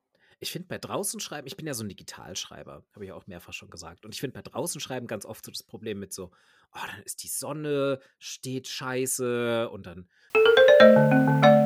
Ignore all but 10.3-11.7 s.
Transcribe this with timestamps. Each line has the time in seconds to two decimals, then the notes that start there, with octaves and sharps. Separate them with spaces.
10.35 A4
10.46 A#4
10.57 C5
10.68 D5
10.80 A3 C5 D#5
10.96 D3
11.11 C4
11.28 D3
11.43 A3 D5 F#5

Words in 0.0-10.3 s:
Ich finde bei draußen schreiben, ich bin ja so ein Digitalschreiber, habe ich auch mehrfach schon gesagt. Und ich finde bei draußen schreiben ganz oft so das Problem mit so, oh, dann ist die Sonne, steht scheiße und dann